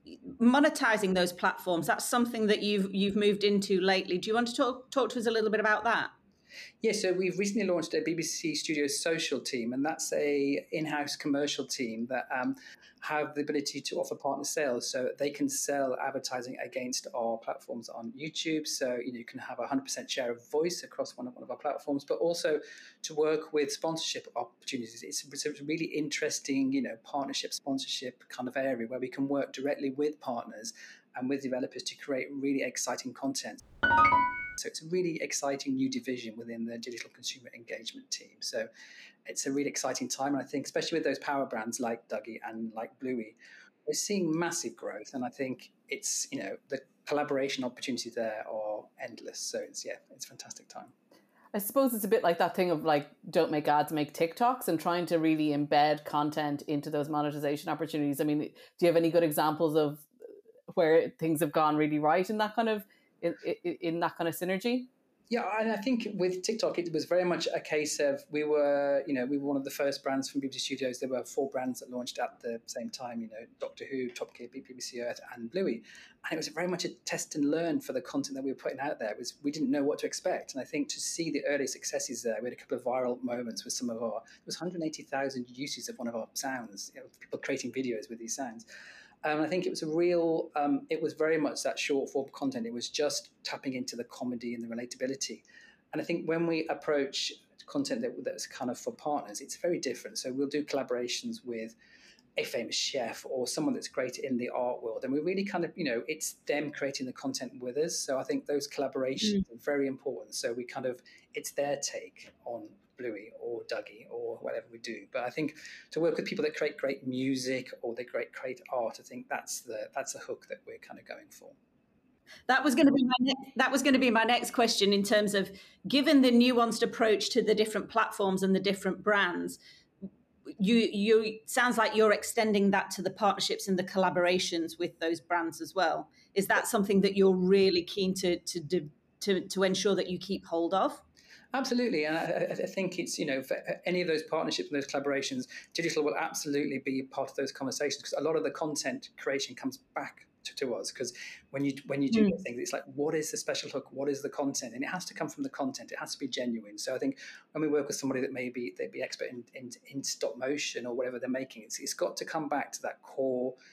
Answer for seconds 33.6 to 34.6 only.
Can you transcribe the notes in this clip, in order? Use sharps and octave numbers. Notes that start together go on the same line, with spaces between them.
F#6
A#5
D#6
C#7
B5